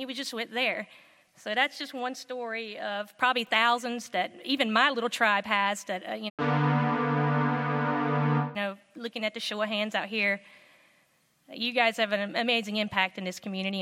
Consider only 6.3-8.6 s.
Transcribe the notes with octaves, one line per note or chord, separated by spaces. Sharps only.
D3 A#3 B3